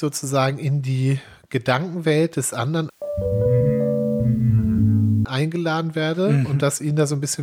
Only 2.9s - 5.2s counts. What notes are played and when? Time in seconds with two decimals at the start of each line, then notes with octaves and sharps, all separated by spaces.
3.02 D5
3.17 F#2 B4
3.31 A2
3.41 B2 B4
3.60 C#3 A3
3.80 D5
4.00 A3
4.20 B2 A3
4.34 B2 A3
4.49 A2
4.58 F#2 A3
4.78 G#2 C#4
4.97 A3